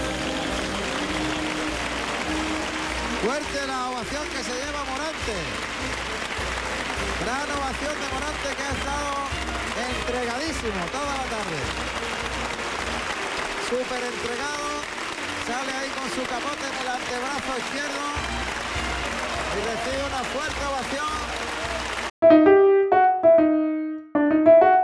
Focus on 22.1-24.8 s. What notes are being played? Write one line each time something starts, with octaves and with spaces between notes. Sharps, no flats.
E4
D#4
G4
F#4
E4
D#4
D4
D#4
E4
F#4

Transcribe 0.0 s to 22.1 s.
Fuerte la ovación que se lleva Morante. Gran ovación de Morante que ha estado entregadísimo toda la tarde súper entregado, sale ahí con su capote en el antebrazo izquierdo y recibe una fuerte ovación.